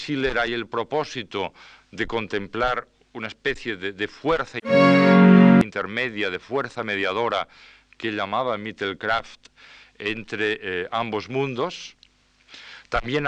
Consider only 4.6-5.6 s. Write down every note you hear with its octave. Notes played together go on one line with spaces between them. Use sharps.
C#3 F#3 A#3 C#5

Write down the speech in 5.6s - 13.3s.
intermedia, de fuerza mediadora que llamaba Mittelkraft entre eh, ambos mundos, también